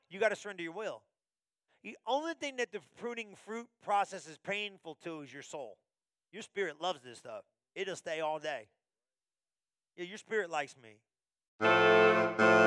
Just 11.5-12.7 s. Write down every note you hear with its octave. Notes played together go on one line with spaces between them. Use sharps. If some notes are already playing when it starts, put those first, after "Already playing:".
A2 F3 A3 A4
A2 F3 A3